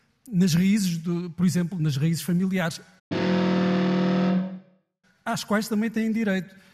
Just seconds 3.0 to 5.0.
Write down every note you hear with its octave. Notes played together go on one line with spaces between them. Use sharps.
F#3 E4